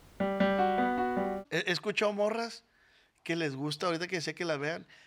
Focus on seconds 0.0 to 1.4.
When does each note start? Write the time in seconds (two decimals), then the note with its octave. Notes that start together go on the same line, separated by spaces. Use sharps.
0.20 G3
0.40 G3
0.58 F#4
0.78 B3
0.98 F#4
1.17 G3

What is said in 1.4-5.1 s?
He, escuchado morras que les gusta, ahorita que decía que la vean,